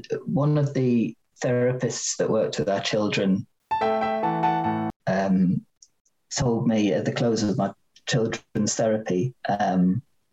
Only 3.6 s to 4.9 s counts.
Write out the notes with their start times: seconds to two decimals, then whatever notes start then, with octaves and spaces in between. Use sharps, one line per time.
3.71 A5
3.81 A3 E5 G5
4.01 E5 G5
4.23 E3 F#5 A5
4.43 F#5 A5
4.64 A2 F#5 A5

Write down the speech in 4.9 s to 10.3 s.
um, told me at the close of my children's therapy um,